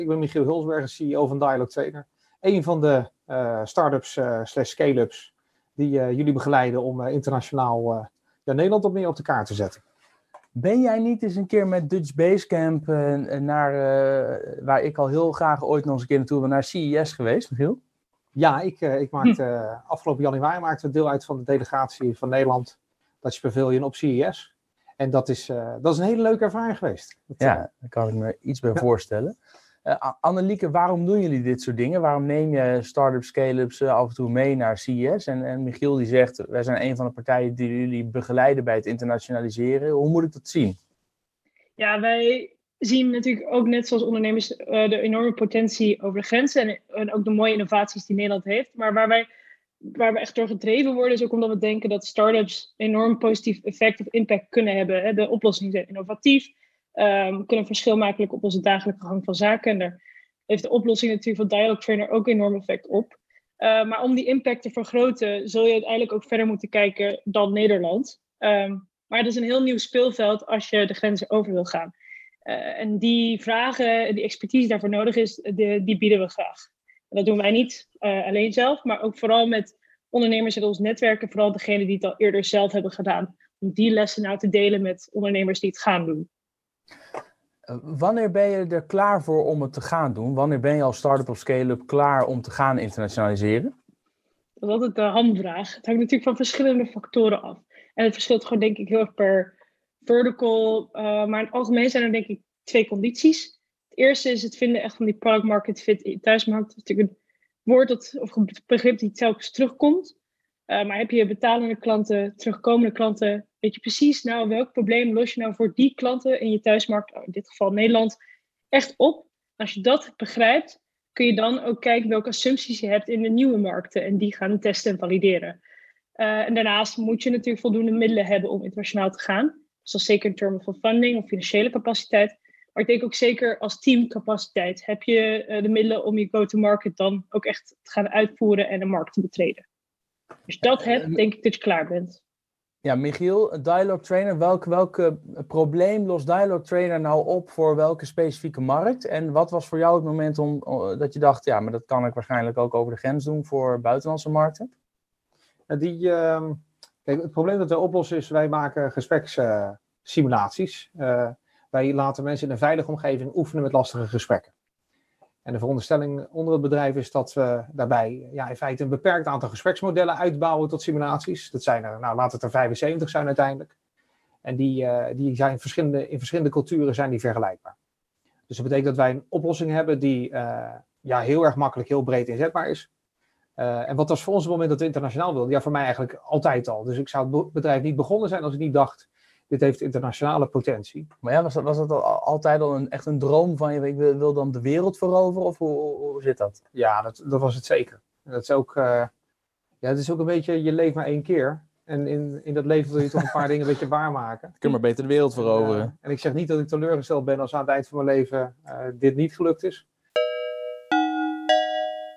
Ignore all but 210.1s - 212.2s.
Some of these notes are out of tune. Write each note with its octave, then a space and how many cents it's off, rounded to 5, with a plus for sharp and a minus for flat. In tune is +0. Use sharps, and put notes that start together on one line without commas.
B4 +0 D#5 -25
D#4 +0 F#5 +0
D#5 +0 F#5 -10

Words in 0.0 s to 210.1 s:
Ik ben Michiel Hulsberger, CEO van Dialog Trainer. Een van de eh startups eh slash scale-ups die eh, jullie begeleiden om eh, internationaal eh, ja, Nederland op meer op de kaart te zetten. Ben jij niet eens een keer met Dutch Basecamp eh, naar, eh, waar ik al heel graag ooit nog eens een keer naartoe wil, naar CES geweest, Michiel? Ja, ik, eh, ik maakte eh, afgelopen januari maakte we deel uit van de delegatie van Nederland, Dutch Pavilion op CES. En dat is, eh, dat is een hele leuke ervaring geweest. Dat, eh, Ja, daar kan ik me iets bij Ja. voorstellen. Eh, Annelieke, waarom doen jullie dit soort dingen? Waarom neem je start-up, scale-ups eh, af en toe mee naar CES? En, en Michiel die zegt, wij zijn een van de partijen die jullie begeleiden bij het internationaliseren. Hoe moet ik dat zien? Ja, wij zien natuurlijk ook net zoals ondernemers eh, de enorme potentie over de grenzen en, en ook de mooie innovaties die Nederland heeft. Maar waar wij waar we echt door gedreven worden, is ook omdat we denken dat startups enorm positief effect of impact kunnen hebben. Hè. De oplossingen zijn innovatief, ehm, kunnen verschil maken op onze dagelijkse gang van zaken. En daar heeft de oplossing natuurlijk van Dialog Trainer ook enorm effect op. Uh, maar om die impact te vergroten, zul je uiteindelijk ook verder moeten kijken dan Nederland. Um, maar het is een heel nieuw speelveld als je de grenzen over wil gaan. Uh, en die vragen en die expertise daarvoor nodig is, de, die bieden we graag. En dat doen wij niet uh, alleen zelf, maar ook vooral met ondernemers in ons netwerk. En vooral degenen die het al eerder zelf hebben gedaan. Om die lessen nou te delen met ondernemers die het gaan doen. Wanneer ben je er klaar voor om het te gaan doen? Wanneer ben je als start-up of scale-up klaar om te gaan internationaliseren? Dat is altijd de hamvraag. Het hangt natuurlijk van verschillende factoren af. En het verschilt gewoon denk ik heel erg per vertical. Uh, maar in het algemeen zijn er denk ik twee condities. Het eerste is het vinden echt van die product market fit in thuismarkt. Is natuurlijk een woord dat, of begrip die telkens terugkomt. Uh, maar heb je betalende klanten, terugkomende klanten, weet je precies nou welk probleem los je nou voor die klanten in je thuismarkt, in dit geval Nederland, echt op. Als je dat begrijpt, kun je dan ook kijken welke assumpties je hebt in de nieuwe markten en die gaan testen en valideren. Uh, en daarnaast moet je natuurlijk voldoende middelen hebben om internationaal te gaan. Dus dat is zeker in termen van funding of financiële capaciteit. Maar ik denk ook zeker als teamcapaciteit heb je uh, de middelen om je go-to-market dan ook echt te gaan uitvoeren en de markt te betreden. Als je dat hebt, denk ik dat je klaar bent. Ja, Michiel, Dialog Trainer, welk, welk uh, probleem lost Dialog Trainer nou op voor welke specifieke markt? En wat was voor jou het moment om, uh, dat je dacht, ja, maar dat kan ik waarschijnlijk ook over de grens doen voor buitenlandse markten? Die, uh, kijk, het probleem dat we oplossen is, wij maken gesprekssimulaties. Uh, wij laten mensen in een veilige omgeving oefenen met lastige gesprekken. En de veronderstelling onder het bedrijf is dat we daarbij ja, in feite een beperkt aantal gespreksmodellen uitbouwen tot simulaties. Dat zijn er, nou laat het er 75 zijn uiteindelijk. En die, die zijn verschillende, in verschillende culturen zijn die vergelijkbaar. Dus dat betekent dat wij een oplossing hebben die ja, heel erg makkelijk, heel breed inzetbaar is. en wat was voor ons het moment dat we internationaal wilden? Ja, voor mij eigenlijk altijd al. Dus ik zou het bedrijf niet begonnen zijn als ik niet dacht, dit heeft internationale potentie. Maar ja, was dat, was dat altijd al een, echt een droom van je? Ik wil, wil dan de wereld veroveren of hoe, hoe, zit dat? Ja, dat, dat was het zeker. Dat is ook, uh, ja, het is ook een beetje, je leeft maar één keer. En in, in dat leven wil je toch een paar dingen een beetje waarmaken. Kun je maar beter de wereld veroveren. En, en, ik zeg niet dat ik teleurgesteld ben als aan het eind van mijn leven uh, dit niet gelukt is.